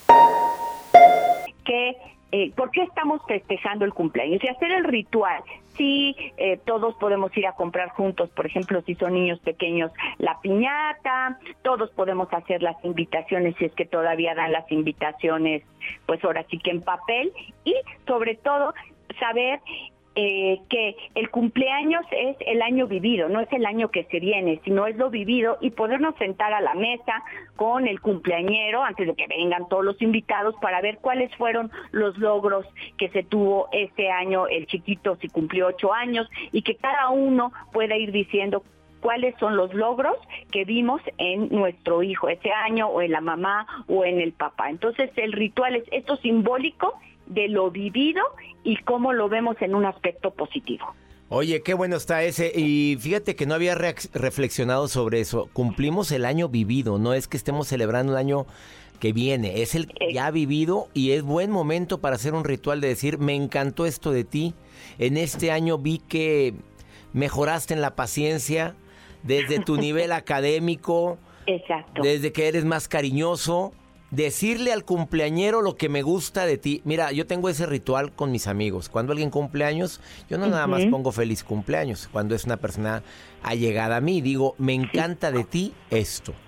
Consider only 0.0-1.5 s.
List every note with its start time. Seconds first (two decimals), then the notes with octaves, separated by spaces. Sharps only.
0.09 A#5
0.94 F5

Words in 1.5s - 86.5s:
que eh, ¿por qué estamos festejando el cumpleaños? Y hacer el ritual. Sí, eh, todos podemos ir a comprar juntos, por ejemplo, si son niños pequeños, la piñata, todos podemos hacer las invitaciones si es que todavía dan las invitaciones, pues ahora sí que en papel y sobre todo saber eh, que el cumpleaños es el año vivido, no es el año que se viene, sino es lo vivido y podernos sentar a la mesa con el cumpleañero antes de que vengan todos los invitados para ver cuáles fueron los logros que se tuvo este año, el chiquito si cumplió ocho años y que cada uno pueda ir diciendo cuáles son los logros que vimos en nuestro hijo ese año o en la mamá o en el papá. Entonces el ritual es esto simbólico de lo vivido y cómo lo vemos en un aspecto positivo. Oye, qué bueno está ese. Y fíjate que no había reflexionado sobre eso. Cumplimos el año vivido, no es que estemos celebrando un año que viene, es el eh. ya vivido y es buen momento para hacer un ritual de decir, me encantó esto de ti. En este año vi que mejoraste en la paciencia desde tu nivel académico. Exacto. Desde que eres más cariñoso decirle al cumpleañero lo que me gusta de ti. Mira, yo tengo ese ritual con mis amigos. Cuando alguien cumpleaños, yo no nada más pongo feliz cumpleaños. Cuando es una persona allegada a mí, digo, me encanta de ti esto.